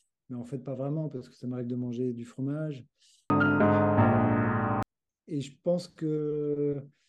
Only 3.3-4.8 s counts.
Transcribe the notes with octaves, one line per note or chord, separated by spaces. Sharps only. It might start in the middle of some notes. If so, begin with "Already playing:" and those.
Already playing: G#1 D3 D#6
F6
G#2
A#1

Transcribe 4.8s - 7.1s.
Et je pense que